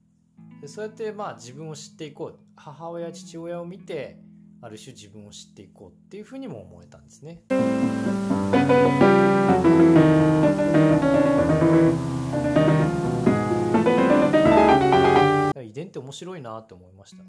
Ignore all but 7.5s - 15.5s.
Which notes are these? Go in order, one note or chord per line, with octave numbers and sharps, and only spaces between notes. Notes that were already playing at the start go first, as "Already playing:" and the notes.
Already playing: G3 C4 C5
A2
A2
G3
G2
C#3 B3 B4
B3 B4
C#3
B3 B4
F3 G3 G4
F3
F2 F#3 F#4
E3 E4
F2
E3 E4
C2 D#3 D#4
C2
G3 D4
D4
E3
D#3 D#4
C2 D4
C#4
C2 D4
C#4
E2 D4
D#3 D#4
E2 E3 E4
E3 E4
C3
C3
D#2 D4
D4
D#3 G3 D#4
D#3 D#4
C#2 F3 F4
B2
G#2 G#3 G#4
F3
E3 A3 A4
B3 B4
G3 C4 C5
D4 D5
D3 D4 D5
D#4 D#5
D2 E4 E5
A5
G#4 G#5
C#3 G4 G5
F#4 F#5
F#2 G4 G5
G#4 G#5
D3 G4 G5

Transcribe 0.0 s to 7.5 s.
でそうやってまあ自分を知っていこう。母親父親を見てある種自分を知っていこうっていうふうにも思えたんですね。